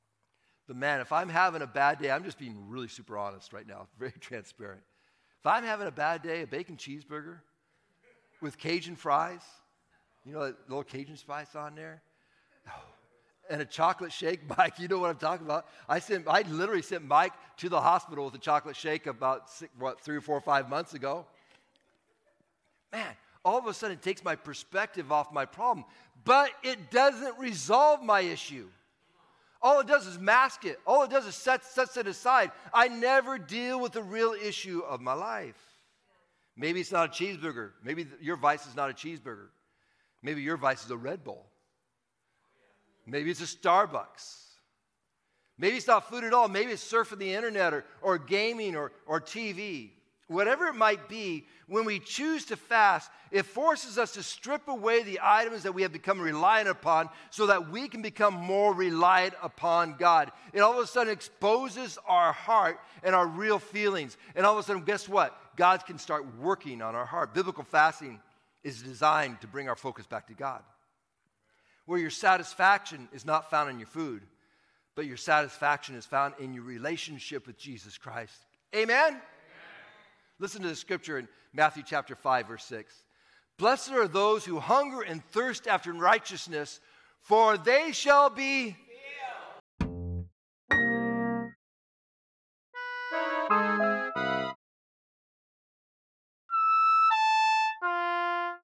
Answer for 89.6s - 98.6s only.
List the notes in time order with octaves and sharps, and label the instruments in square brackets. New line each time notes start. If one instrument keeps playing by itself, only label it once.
[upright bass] F2
[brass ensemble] C2 A#3 [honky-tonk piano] A#6
[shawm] B4
[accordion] D#4 E4 C#5
[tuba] G#3 [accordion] D#4 G#4 A4 [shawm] G#5 [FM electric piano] C6 D#6 E6
[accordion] C4 G#4 [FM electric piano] E5 E6
[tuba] C2 [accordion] F5 B5 D#6 [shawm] F#5
[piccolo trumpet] E6
A5
F4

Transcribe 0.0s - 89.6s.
but man, if I'm having a bad day, I'm just being really super honest right now, very transparent. If I'm having a bad day, a bacon cheeseburger with Cajun fries, you know, that little Cajun spice on there, oh, and a chocolate shake. Mike, you know what I'm talking about. I sent, I literally sent Mike to the hospital with a chocolate shake about six, what three or four or five months ago. Man, all of a sudden it takes my perspective off my problem, but it doesn't resolve my issue. All it does is mask it. All it does is set, sets it aside. I never deal with the real issue of my life. Maybe it's not a cheeseburger. Maybe your vice is not a cheeseburger. Maybe your vice is a Red Bull. Maybe it's a Starbucks. Maybe it's not food at all. Maybe it's surfing the internet or, or gaming or, or TV. Whatever it might be, when we choose to fast, it forces us to strip away the items that we have become reliant upon so that we can become more reliant upon God. It all of a sudden exposes our heart and our real feelings. And all of a sudden, guess what? God can start working on our heart. Biblical fasting is designed to bring our focus back to God. Where your satisfaction is not found in your food, but your satisfaction is found in your relationship with Jesus Christ. Amen? Listen to the scripture in Matthew chapter 5, verse 6. Blessed are those who hunger and thirst after righteousness, for they shall be filled.